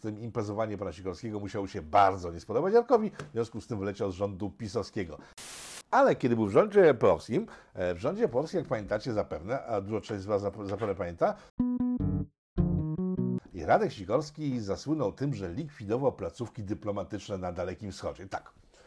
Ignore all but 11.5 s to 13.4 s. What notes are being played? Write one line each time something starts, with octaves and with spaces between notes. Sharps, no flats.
B3
B3
G#1 F#2 D3
F#1 F2 D3 F3
D#3
F#3
B2 F#3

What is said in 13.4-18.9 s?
Radek Sikorski zasłynął tym, że likwidował placówki dyplomatyczne na Dalekim Wschodzie. Tak.